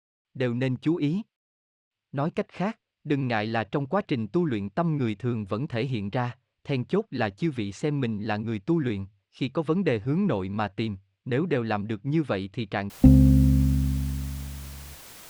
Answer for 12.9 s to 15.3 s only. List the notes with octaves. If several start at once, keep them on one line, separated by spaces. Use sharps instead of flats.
C#2 C4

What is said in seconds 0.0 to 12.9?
Đều nên chú ý. Nói cách khác, đừng ngại là trong quá trình tu luyện tâm người thường vẫn thể hiện ra, then chốt là chư vị xem mình là người tu luyện, khi có vấn đề hướng nội mà tìm, nếu đều làm được như vậy thì trạng